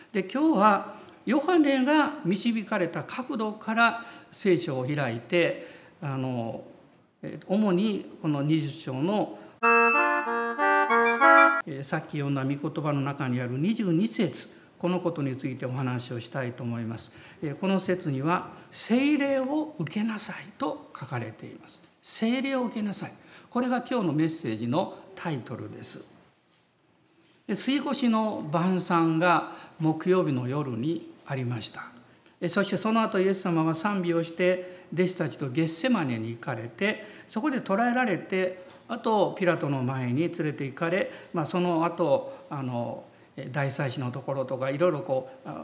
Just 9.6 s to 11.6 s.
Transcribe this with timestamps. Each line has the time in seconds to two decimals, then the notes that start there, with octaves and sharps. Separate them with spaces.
9.63 A#3 E6
9.94 D4 F4
10.26 A#3
10.58 D4 G4
10.90 A#3 C#6
11.05 D6
11.21 C#4 E4 C#6
11.37 D6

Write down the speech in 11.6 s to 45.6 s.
さっき読んだ御言葉の中にある22節このことについてお話をしたいと思います。この説には「聖霊を受けなさい」と書かれています。聖霊を受けなさい。これが今日のメッセージのタイトルです。水越の晩餐が木曜日の夜にありました。そしてその後イエス様は賛美をして弟子たちとゲッセマネに行かれてそこで捕らえられてあとピラトの前に連れて行かれ、まあ、その後あの大祭司のところとかいろいろこう